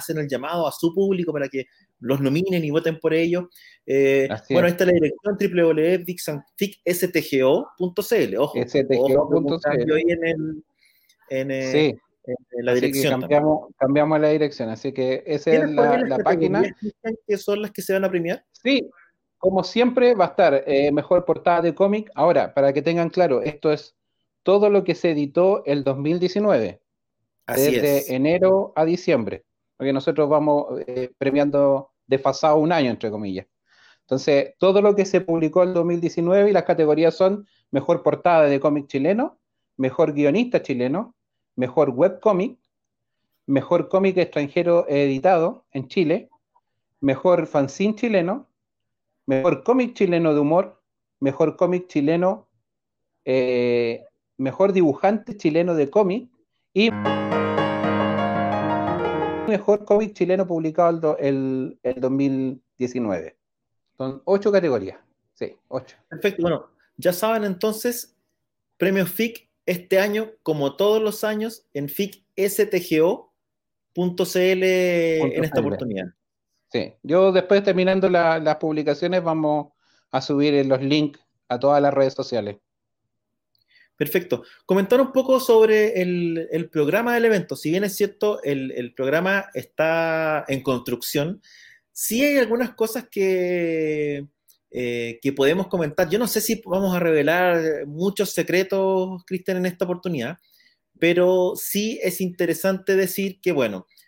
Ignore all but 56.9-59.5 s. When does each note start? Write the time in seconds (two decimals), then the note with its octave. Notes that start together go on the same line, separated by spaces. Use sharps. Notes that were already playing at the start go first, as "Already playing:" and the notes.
Already playing: G#2
57.05 D#3 G#4 C#5
57.31 G#2 A#4 D#5
57.57 D#3 G#4 C#5
57.83 G#2 A#4 D#5
58.00 G#4 C#5
58.09 D#3
58.18 C#5 F5
58.35 G#2 C#5 F5
58.52 D#5 G#5
58.61 D#3
58.69 F5 A#5
58.87 F2 D#5 G#5
58.99 A#4
59.04 G#4
59.13 D#3
59.22 G#4